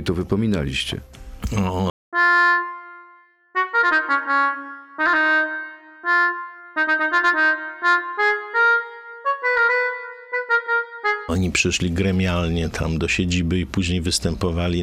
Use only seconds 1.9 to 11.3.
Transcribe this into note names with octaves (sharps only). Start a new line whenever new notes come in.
F4
F#4
A#4
F4
D#4
C#4
C#4
D#4
F4
D#4
F4
D#4
D#4
D#4
F4
F4
D#4
F4
G#4
A#4
C#5
B4
A#4
B4
B4
A#4
A#4
G#4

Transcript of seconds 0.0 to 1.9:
to wypominaliście. No,